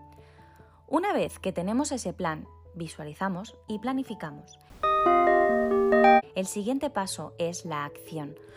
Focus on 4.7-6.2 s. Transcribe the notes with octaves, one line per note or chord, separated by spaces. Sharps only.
G4 D#5 D#6
C4 F4 F5
G4 D#5
A#3
G4
A#3 D#5
G5